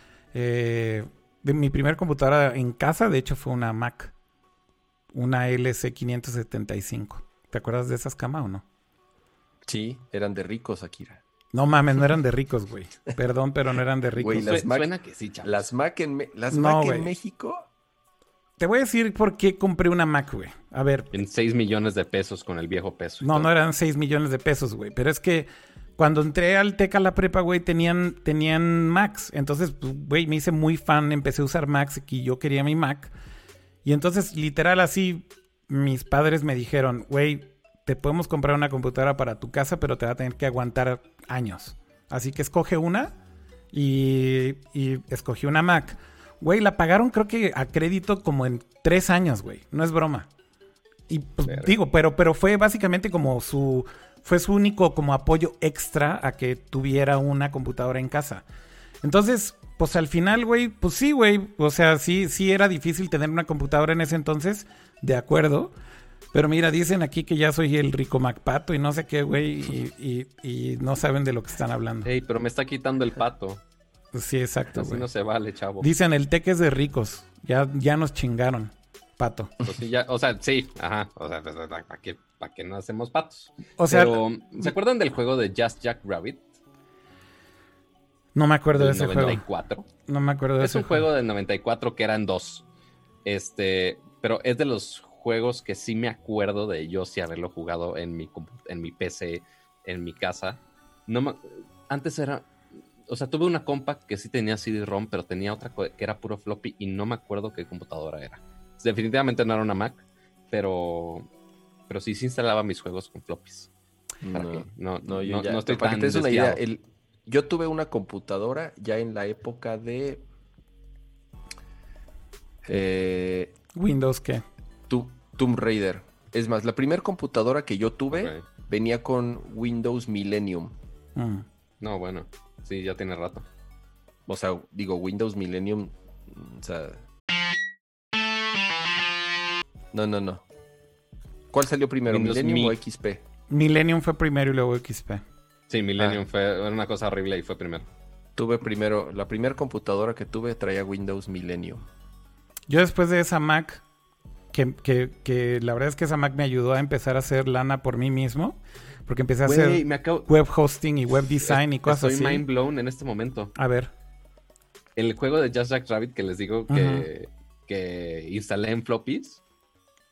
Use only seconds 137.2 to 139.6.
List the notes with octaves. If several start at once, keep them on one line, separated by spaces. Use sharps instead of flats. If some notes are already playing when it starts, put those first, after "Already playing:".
F3
A3
G3
E3
F3
F3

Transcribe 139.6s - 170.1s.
no, no, no. ¿Cuál salió primero, Windows Millennium o XP? Millennium fue primero y luego XP. Sí, Millennium Ah. fue era una cosa horrible y fue primero. Tuve primero, la primera computadora que tuve traía Windows Millennium. Yo después de esa Mac, que, que- que la verdad es que esa Mac me ayudó a empezar a hacer lana por mí mismo, porque empecé a hacer me acabo... web hosting y web design y cosas Estoy así. mind blown en este momento. A ver, El juego de Just Jack Rabbit que les digo que, que instalé en floppies